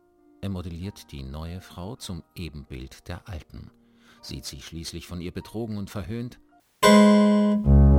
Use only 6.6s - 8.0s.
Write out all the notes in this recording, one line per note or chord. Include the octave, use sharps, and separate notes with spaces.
G#3 B4 C5
C#2